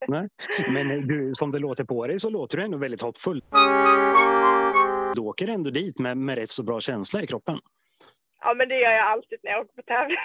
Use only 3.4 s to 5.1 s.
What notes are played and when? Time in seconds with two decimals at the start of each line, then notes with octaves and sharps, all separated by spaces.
3.54 G#3 C#4 G4 D#6
3.84 D#6
4.13 A#3 C#4 G4 C#6
4.42 C6
4.71 G#3 C4 G4 C#6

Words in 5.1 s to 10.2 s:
Du åker ändå dit med, med rätt så bra känsla i kroppen. Ja, men det gör jag alltid när jag åker på tävling.